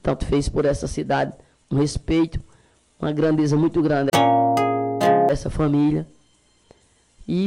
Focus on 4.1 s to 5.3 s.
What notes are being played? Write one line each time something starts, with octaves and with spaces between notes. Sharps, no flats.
A#2 A#3 C#4 C#5
G#4
C#3 F3 G#3 F4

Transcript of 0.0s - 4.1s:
tanto fez por essa cidade. Um respeito, uma grandeza muito grande